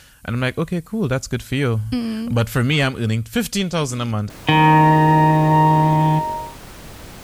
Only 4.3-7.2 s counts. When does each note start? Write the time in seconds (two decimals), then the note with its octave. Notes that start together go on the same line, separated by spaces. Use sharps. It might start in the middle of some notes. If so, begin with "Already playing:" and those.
4.49 F#1 D#3 D#5 A#5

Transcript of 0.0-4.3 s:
And I'm like, okay, cool, that's good for you. Mm. But for me, I'm earning 15,000 a month.